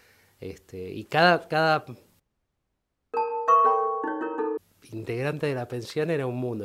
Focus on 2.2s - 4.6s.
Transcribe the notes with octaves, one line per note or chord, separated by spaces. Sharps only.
A#4 A5
A#4 B4 E5 C#6
A4 C#5 G5 B5
D#4 C#5
E4 A#4 C#5
D#4 A4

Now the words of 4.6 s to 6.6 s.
integrante de la pensión era un mundo.